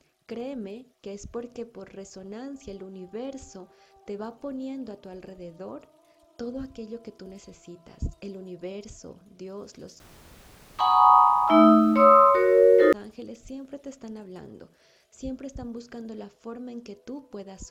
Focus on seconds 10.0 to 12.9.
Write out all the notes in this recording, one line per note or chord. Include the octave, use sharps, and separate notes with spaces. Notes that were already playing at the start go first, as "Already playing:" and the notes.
F#5 G#5 A#5 B5 C#6 D#6
A3 D#4 E5 D#6 E6
C#5 C6 D#6 E6
F#4 A#4 C#5
D#4 F4 A4 A#4 C5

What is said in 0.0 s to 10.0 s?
créeme que es porque por resonancia el universo te va poniendo a tu alrededor todo aquello que tú necesitas. El universo, Dios, los